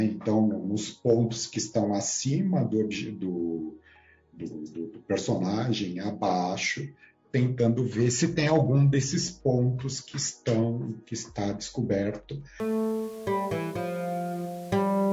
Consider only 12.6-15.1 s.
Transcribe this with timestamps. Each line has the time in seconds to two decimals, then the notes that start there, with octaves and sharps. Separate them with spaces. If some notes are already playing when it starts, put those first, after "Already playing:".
Already playing: A3
13.27 G3
13.51 E3
13.75 F3
14.72 G3